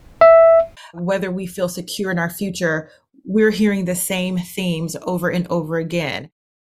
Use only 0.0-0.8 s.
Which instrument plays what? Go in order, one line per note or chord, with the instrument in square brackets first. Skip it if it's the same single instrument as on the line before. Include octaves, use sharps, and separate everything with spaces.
[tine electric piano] E5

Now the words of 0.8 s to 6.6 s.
whether we feel secure in our future, we're hearing the same themes over and over again.